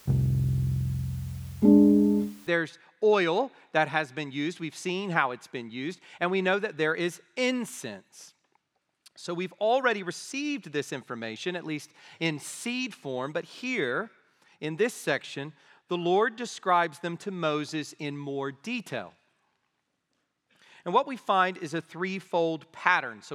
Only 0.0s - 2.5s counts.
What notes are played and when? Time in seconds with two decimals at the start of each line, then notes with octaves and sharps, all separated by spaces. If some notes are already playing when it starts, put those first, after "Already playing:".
0.07 F1 C2
1.62 G#3 D4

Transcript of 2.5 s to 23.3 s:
there's oil that has been used, we've seen how it's been used, and we know that there is incense. So we've already received this information, at least in seed form, but here in this section, the Lord describes them to Moses in more detail. And what we find is a threefold pattern. So